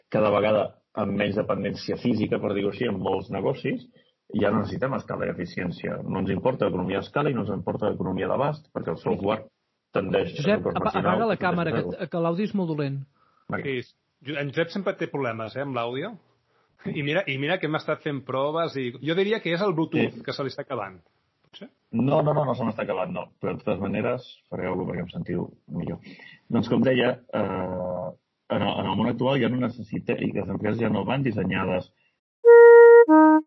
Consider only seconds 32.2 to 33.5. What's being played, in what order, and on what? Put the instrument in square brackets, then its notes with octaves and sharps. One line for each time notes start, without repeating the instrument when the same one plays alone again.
[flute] A#4
D#4